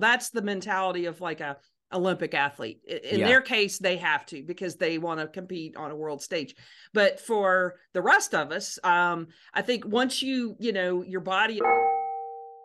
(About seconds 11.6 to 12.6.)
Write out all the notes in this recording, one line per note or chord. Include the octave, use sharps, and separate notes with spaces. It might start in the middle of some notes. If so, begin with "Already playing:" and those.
A#4 G5